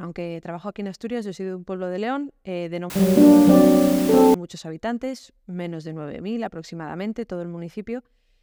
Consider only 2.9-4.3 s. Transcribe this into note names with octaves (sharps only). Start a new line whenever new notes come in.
F#3 G3
A#3 D4
F#3 C4 D5
C4 A4